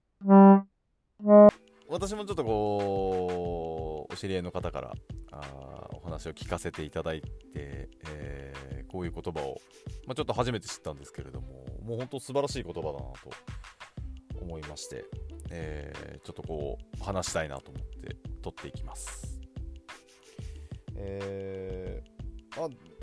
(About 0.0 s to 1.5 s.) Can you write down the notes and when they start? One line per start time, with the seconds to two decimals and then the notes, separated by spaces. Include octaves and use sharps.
0.24 G3
1.22 G#3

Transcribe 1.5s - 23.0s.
私もちょっとこうお知り合いの方からあお話を聞かせていただいて、えーこういう言葉を、まあ、ちょっと初めて知ったんですけれどももう本当素晴らしい言葉だなと思いまして、えーちょっとこう話したいなと思って取っていきます。えーまあ、